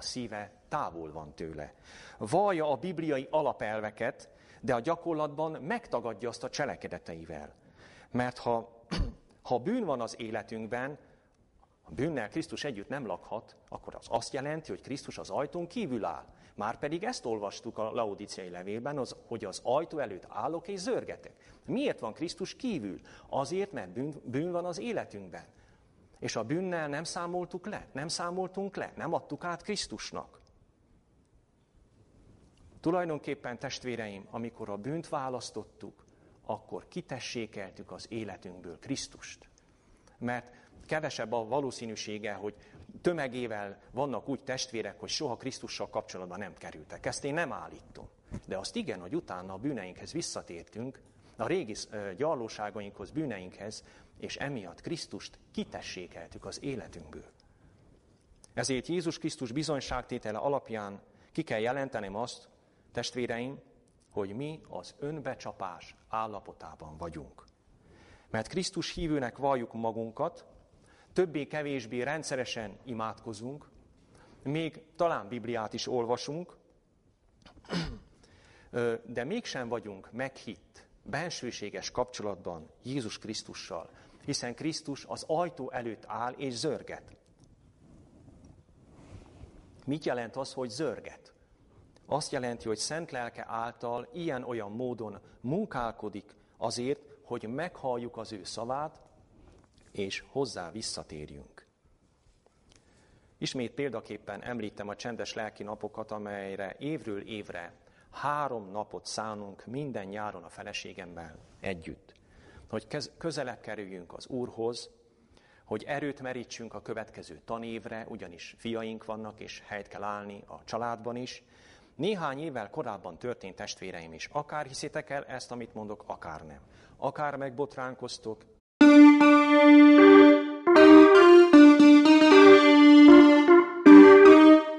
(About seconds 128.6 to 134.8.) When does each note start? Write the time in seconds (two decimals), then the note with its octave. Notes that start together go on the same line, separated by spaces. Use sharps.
128.81 D4
129.20 D4
129.98 G4
130.67 F4
130.75 D#4 G4
131.15 F4
131.53 D4
131.79 D4
132.05 D#4
132.21 D#4
132.31 D4 G4
133.08 F4
133.48 F4
133.86 D4 G4
134.25 D#4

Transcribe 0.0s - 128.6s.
szíve távol van tőle. Vallja a bibliai alapelveket, de a gyakorlatban megtagadja azt a cselekedeteivel. Mert ha, ha bűn van az életünkben, a bűnnel Krisztus együtt nem lakhat, akkor az azt jelenti, hogy Krisztus az ajtón kívül áll. Márpedig ezt olvastuk a laudiciai levélben, az, hogy az ajtó előtt állok és zörgetek. Miért van Krisztus kívül? Azért, mert bűn, bűn van az életünkben. És a bűnnel nem számoltuk le, nem számoltunk le, nem adtuk át Krisztusnak. Tulajdonképpen testvéreim, amikor a bűnt választottuk, akkor kitessékeltük az életünkből Krisztust. Mert kevesebb a valószínűsége, hogy tömegével vannak úgy testvérek, hogy soha Krisztussal kapcsolatban nem kerültek. Ezt én nem állítom. De azt igen, hogy utána a bűneinkhez visszatértünk, a régi gyarlóságainkhoz, bűneinkhez, és emiatt Krisztust kitessékeltük az életünkből. Ezért Jézus Krisztus bizonyságtétele alapján ki kell jelentenem azt, testvéreim, hogy mi az önbecsapás állapotában vagyunk. Mert Krisztus hívőnek valljuk magunkat, többé-kevésbé rendszeresen imádkozunk, még talán Bibliát is olvasunk, de mégsem vagyunk meghitt, bensőséges kapcsolatban Jézus Krisztussal, hiszen Krisztus az ajtó előtt áll és zörget. Mit jelent az, hogy zörget? Azt jelenti, hogy szent lelke által ilyen-olyan módon munkálkodik azért, hogy meghalljuk az ő szavát, és hozzá visszatérjünk. Ismét példaképpen említem a csendes lelki napokat, amelyre évről évre három napot szánunk minden nyáron a feleségemmel együtt. Hogy közelebb kerüljünk az Úrhoz, hogy erőt merítsünk a következő tanévre, ugyanis fiaink vannak, és helyt kell állni a családban is. Néhány évvel korábban történt testvéreim is. Akár hiszitek el ezt, amit mondok, akár nem. Akár megbotránkoztok,